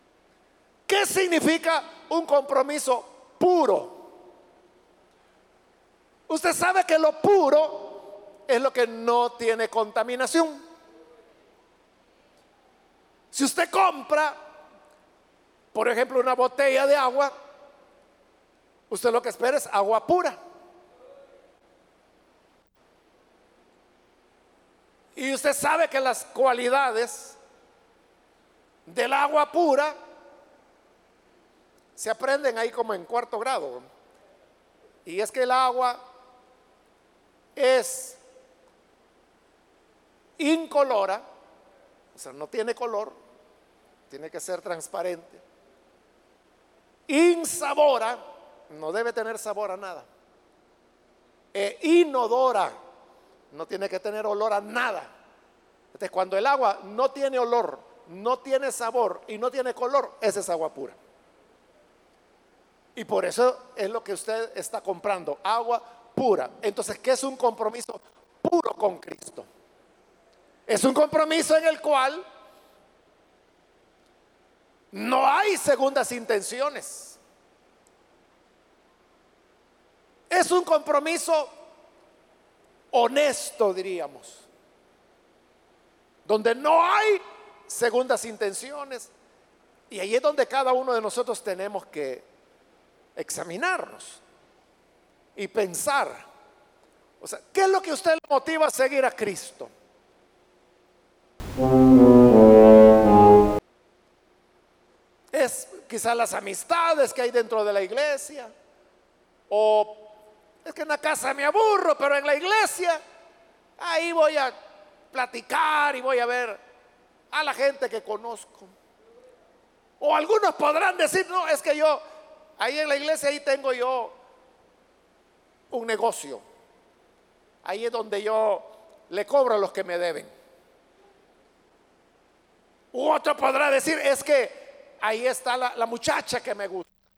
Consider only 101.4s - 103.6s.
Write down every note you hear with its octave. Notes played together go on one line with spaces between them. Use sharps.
C3 C4
B2 B3
A2 A3
G#2 G#3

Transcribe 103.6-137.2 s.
Es quizás las amistades que hay dentro de la iglesia. O es que en la casa me aburro, pero en la iglesia ahí voy a platicar y voy a ver a la gente que conozco. O algunos podrán decir, no, es que yo, ahí en la iglesia, ahí tengo yo un negocio. Ahí es donde yo le cobro a los que me deben. U otro podrá decir, es que ahí está la, la muchacha que me gusta.